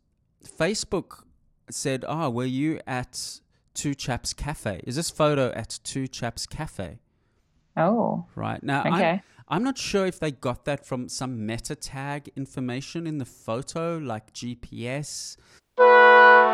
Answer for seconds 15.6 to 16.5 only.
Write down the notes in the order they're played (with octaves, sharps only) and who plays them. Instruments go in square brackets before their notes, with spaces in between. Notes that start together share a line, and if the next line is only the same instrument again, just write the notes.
[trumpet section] A3 F#4 B4